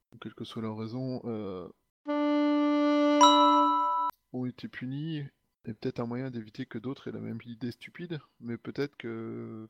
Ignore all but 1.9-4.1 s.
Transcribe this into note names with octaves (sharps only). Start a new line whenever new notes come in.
D4
B5 E6